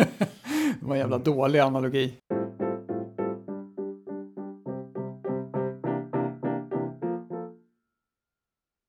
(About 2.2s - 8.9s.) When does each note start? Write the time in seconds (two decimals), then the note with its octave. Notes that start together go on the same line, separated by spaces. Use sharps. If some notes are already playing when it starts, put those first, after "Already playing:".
2.30 A2 G3 C4 F4 A4
2.59 A2 G3 C4 F4 A4
2.89 A2 G3 C4 F4 A4
3.18 A2 G3 C4 F4 A4
3.48 G3 D4 G4
3.77 G3 D4 G4
4.07 G3 D4 G4
4.37 G3 D4 G4
4.66 C3 G3 C4 G4
4.95 C3 G3 C4 G4
5.24 C3 G3 C4 G4
5.54 C3 G3 C4 G4
5.84 C3 E3 A#3 D4 G4
6.13 C3 E3 A#3 D4 G4
6.43 C3 E3 A#3 D4 G4
6.71 C3 E3 A#3 D4 G4
7.02 F3 A#3 F4 A4
7.30 F3 A#3 F4 A4